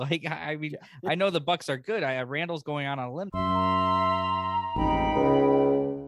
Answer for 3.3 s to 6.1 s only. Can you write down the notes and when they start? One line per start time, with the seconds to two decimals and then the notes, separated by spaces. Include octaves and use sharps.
3.34 F#2 E5 C6 E6
3.54 A#5
4.76 A1 F2 G#2 D#4 G5 B5
5.16 C#2 C#3